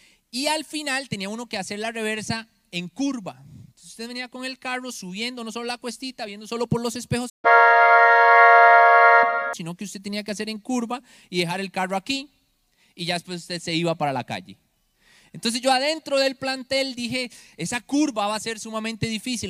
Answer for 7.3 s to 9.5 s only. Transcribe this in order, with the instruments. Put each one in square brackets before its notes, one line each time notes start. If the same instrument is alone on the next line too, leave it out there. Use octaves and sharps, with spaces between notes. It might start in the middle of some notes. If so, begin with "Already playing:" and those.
[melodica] A#4 C#5 D#5 F5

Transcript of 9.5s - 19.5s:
sino que usted tenía que hacer en curva y dejar el carro aquí y ya después usted se iba para la calle. Entonces yo adentro del plantel dije, esa curva va a ser sumamente difícil.